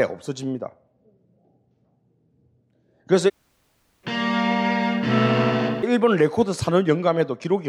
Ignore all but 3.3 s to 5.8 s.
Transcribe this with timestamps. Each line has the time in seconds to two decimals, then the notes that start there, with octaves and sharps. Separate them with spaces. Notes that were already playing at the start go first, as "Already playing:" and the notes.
4.08 G3 A#3
5.04 B2 D3 A3 A#3